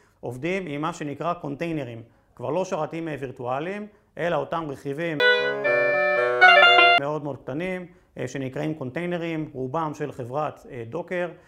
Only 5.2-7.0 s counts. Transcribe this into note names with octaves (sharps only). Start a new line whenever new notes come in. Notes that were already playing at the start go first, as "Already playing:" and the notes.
Already playing: G#3 B4
C#3
B2 D5
F#3
B2
F#3 F#5
F5
D5
B2 F5
F5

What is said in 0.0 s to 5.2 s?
עובדים עם מה שנקרא קונטיינרים, כבר לא שרתים וירטואליים, אלא אותם רכיבים